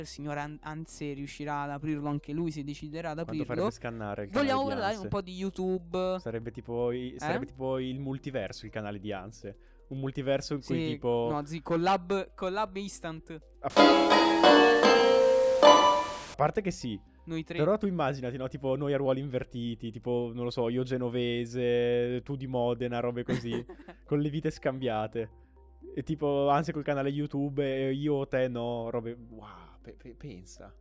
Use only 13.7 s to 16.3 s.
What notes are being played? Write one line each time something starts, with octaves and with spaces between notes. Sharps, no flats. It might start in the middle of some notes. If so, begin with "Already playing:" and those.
C#4 E4 G#4 F5
E4 G#4 A#5
A#3 D4 F#4
A#3 C4
D5 A5 B5